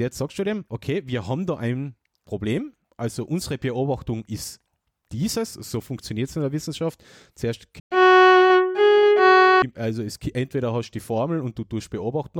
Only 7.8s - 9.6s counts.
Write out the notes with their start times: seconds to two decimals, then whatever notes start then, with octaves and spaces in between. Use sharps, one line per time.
7.94 F#4
8.77 G#4
9.19 F#4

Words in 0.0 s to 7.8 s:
jetzt sagst du dem, okay, wir haben da ein Problem. Also unsere Beobachtung ist dieses, so funktioniert es in der Wissenschaft. Zuerst,